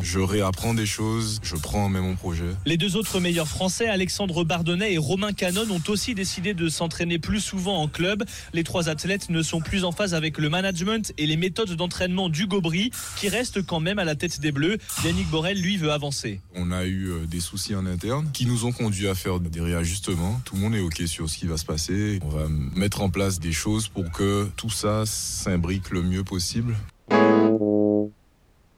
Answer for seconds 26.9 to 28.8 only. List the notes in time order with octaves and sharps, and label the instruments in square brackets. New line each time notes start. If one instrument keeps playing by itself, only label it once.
[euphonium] A2 [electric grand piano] G#3 B3 E4 G#4 C#5
[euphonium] G#2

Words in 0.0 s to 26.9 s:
Je réapprends des choses, je prends en main mon projet. Les deux autres meilleurs français, Alexandre Et Romain Canon, ont aussi décidé de s'entraîner plus souvent en club. Les trois athlètes ne sont plus en phase avec le management et les méthodes d'entraînement d'Hugo Bry, qui reste quand même à la tête des Bleus. Yannick Borel, lui, veut avancer. On a eu euh, des soucis en interne qui nous ont conduit à faire des réajustements. Tout le monde est OK sur ce qui va se passer. On va mettre en place des choses pour que tout ça s'imbrique le mieux possible